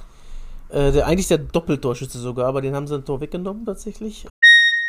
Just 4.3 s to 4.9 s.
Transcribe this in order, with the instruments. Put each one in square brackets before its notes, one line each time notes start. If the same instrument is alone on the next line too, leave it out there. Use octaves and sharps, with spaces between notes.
[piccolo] A#6